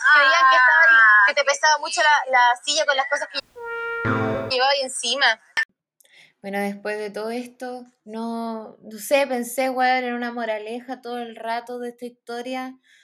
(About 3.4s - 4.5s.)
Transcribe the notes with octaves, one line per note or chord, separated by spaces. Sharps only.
A#4
A2 C3 A3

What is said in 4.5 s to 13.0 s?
llevaba ahí encima. Bueno, después de todo esto, no, no sé, pensé, weón, en una moraleja todo el rato de esta historia